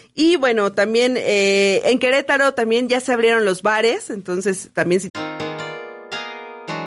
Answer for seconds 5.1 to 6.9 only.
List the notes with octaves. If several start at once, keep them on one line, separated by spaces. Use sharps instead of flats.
D#3 C4 D#4 F4
D#3 G#3 A#3 B3
F4 D5
A#3 B3 G#4 A#4 D#5 F5
E3 F#3 G#3 D4 F#4